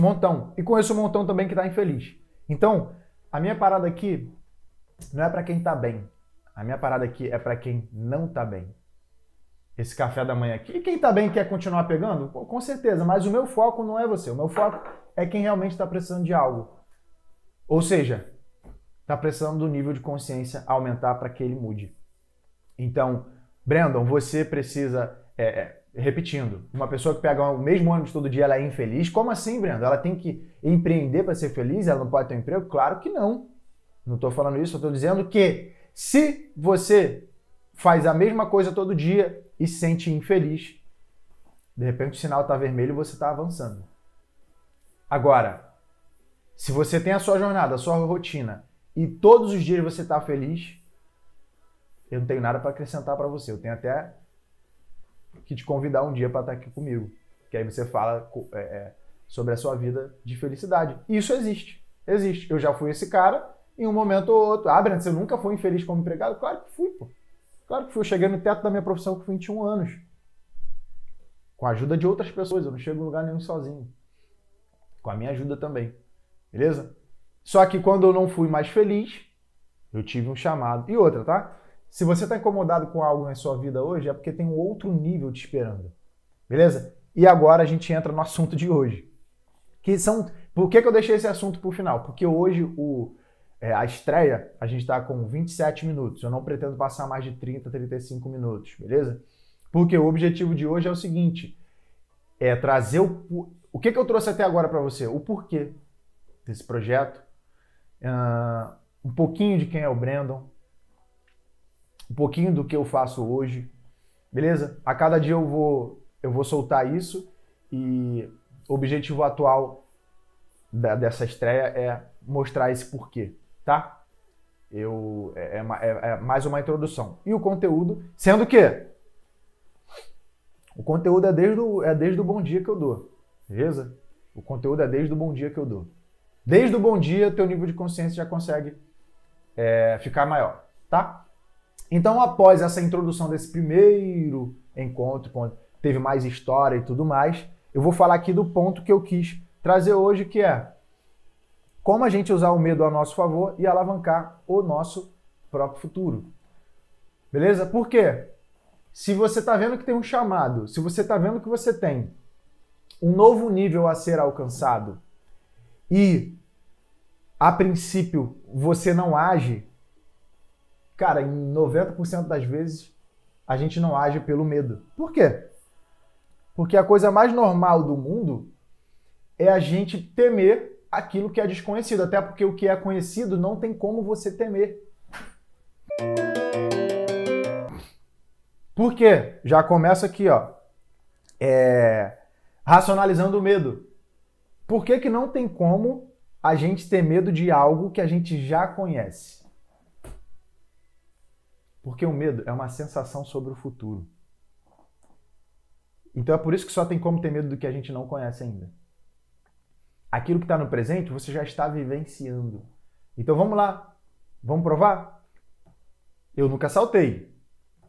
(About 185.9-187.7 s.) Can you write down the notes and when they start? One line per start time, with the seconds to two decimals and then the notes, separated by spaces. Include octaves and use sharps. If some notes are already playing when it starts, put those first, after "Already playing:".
Already playing: D5
185.98 A#2
186.17 E4
186.35 B3
186.53 A#2
186.71 G3
186.89 B2
187.08 G3
187.26 C4
187.44 B2